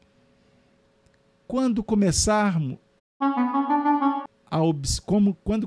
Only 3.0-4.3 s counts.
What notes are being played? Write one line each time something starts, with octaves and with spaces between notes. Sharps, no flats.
C#4
B3
C#4
D4
D4
C#4